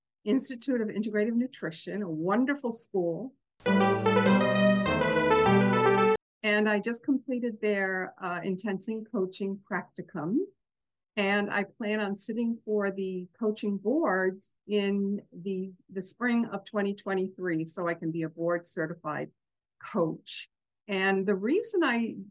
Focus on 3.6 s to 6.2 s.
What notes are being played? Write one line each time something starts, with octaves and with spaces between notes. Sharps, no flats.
A2 G3 B4
G4
A4
B4
B2 G3 C5
D#5
D#5
E2 D#3 A3 C5
B4
B4
A4
B2 G3 G4
B4
A4
G4
A4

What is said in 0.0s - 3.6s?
Institute of Integrative Nutrition, a wonderful school.